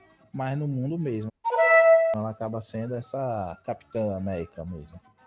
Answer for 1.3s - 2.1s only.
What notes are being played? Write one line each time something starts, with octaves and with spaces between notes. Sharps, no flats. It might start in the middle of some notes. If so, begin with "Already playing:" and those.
A#5
B4
E5